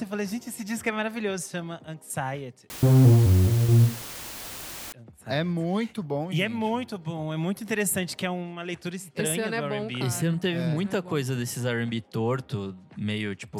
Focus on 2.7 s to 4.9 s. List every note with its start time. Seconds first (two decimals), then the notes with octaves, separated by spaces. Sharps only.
2.83 C3
3.05 A#2
3.26 F#2
3.47 A#2
3.68 A#2